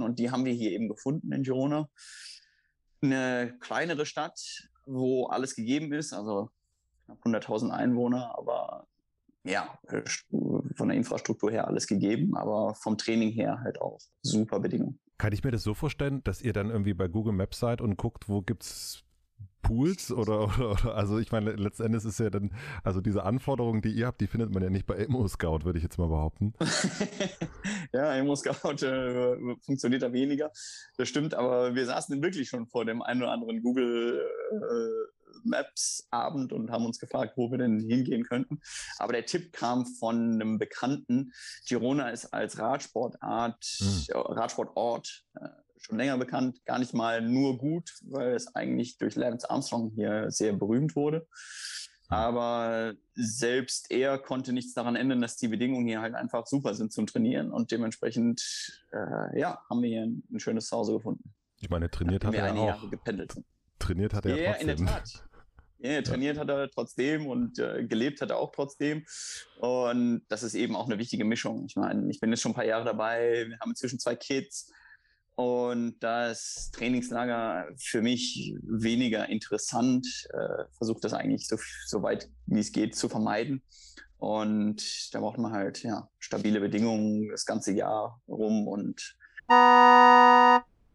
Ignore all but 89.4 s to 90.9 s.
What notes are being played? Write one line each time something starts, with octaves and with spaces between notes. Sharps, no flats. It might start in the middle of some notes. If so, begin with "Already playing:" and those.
B3 A#5